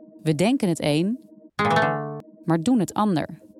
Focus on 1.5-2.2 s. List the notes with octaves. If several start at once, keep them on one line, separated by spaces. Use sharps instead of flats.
G#3
A#2
E3
A3
D3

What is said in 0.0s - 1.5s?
We denken het een,